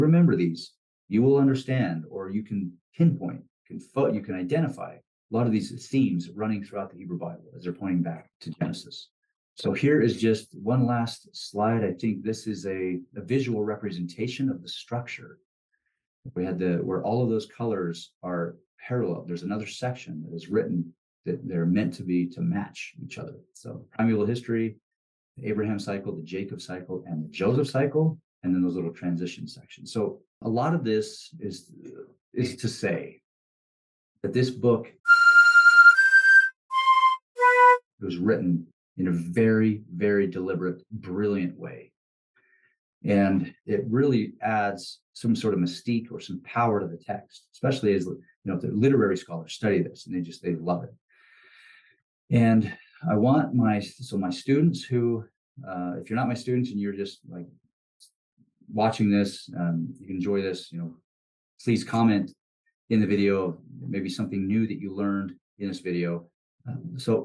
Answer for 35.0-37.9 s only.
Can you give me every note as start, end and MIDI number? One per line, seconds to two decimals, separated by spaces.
35.07 35.92 89
35.95 36.43 91
36.72 37.11 84
37.37 37.72 71